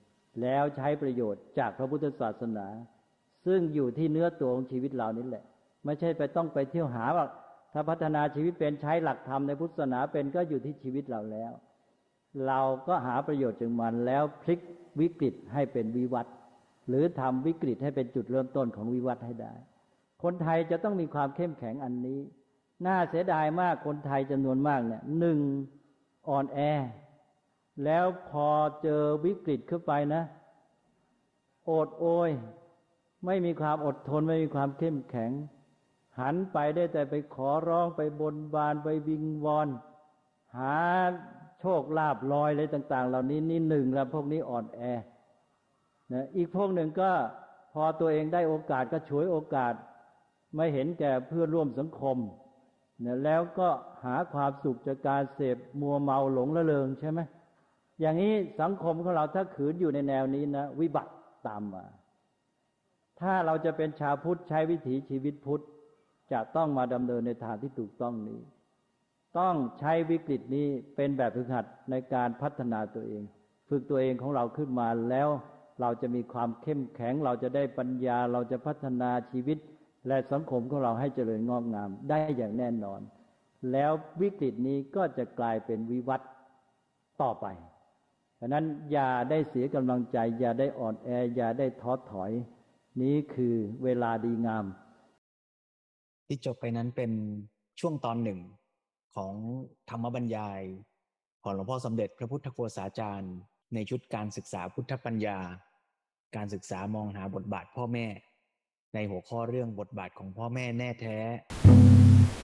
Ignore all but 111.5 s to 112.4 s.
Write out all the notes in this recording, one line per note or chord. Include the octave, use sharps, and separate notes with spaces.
G2 C3 G#3 B3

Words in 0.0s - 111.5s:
แล้วใช้ประโยชน์จากพระพุทธศาสนาซึ่งอยู่ที่เนื้อตัวของชีวิตเรานี่แหละไม่ใช่ไปต้องไปเที่ยวหาว่าถ้าพัฒนาชีวิตเป็นใช้หลักธรรมในพุทธศาสนาเป็นก็อยู่ที่ชีวิตเราแล้วเราก็หาประโยชน์จากมันแล้วพลิกวิกฤตให้เป็นวิวัตหรือทำวิกฤตให้เป็นจุดเริ่มต้นของวิวัตให้ได้คนไทยจะต้องมีความเข้มแข็งอันนี้น่าเสียดายมากคนไทยจำนวนมากเนี่ยหนึ่งอ่อนแอแล้วพอเจอวิกฤตขึ้นไปนะโอดโอยไม่มีความอดทนไม่มีความเข้มแข็งหันไปได้แต่ไปขอร้องไปบนบานไปวิงวอนหาโชคลาภลอยอะไรต่าง ๆ เหล่านี้นี่หนึ่งแล้วพวกนี้อ่อนแอนะอีกพวกหนึ่งก็พอตัวเองได้โอกาสก็ฉวยโอกาสไม่เห็นแก่เพื่อนร่วมสังคมแล้วก็หาความสุขจากการเสพมัวเมาหลงละเลงใช่ไหมอย่างนี้สังคมของเราถ้าขืนอยู่ในแนวนี้นะวิบัติตามมาถ้าเราจะเป็นชาวพุทธใช้วิถีชีวิตพุทธจะต้องมาดำเนินในทางที่ถูกต้องนี้ต้องใช้วิกฤตนี้เป็นแบบฝึกหัดในการพัฒนาตัวเองฝึกตัวเองของเราขึ้นมาแล้วเราจะมีความเข้มแข็ง เราจะได้ปัญญาเราจะพัฒนาชีวิตและสังคมของเราให้เจริญงอกงามได้อย่างแน่นอนแล้ววิกฤตนี้ก็จะกลายเป็นวิวัตต่อไปฉะนั้นอย่าได้เสียกำลังใจ อย่าได้อ่อนแอ อย่าได้ท้อถอยนี้คือเวลาดีงามที่จบไปนั้นเป็นช่วงตอนหนึ่งของธรรมบรรยายของหลวงพ่อสมเด็จพระพุทธโฆษาจารย์ในชุดการศึกษาพุทธปัญญาการศึกษามองหาบทบาทพ่อแม่ในหัวข้อเรื่องบทบาทของพ่อแม่แน่แท้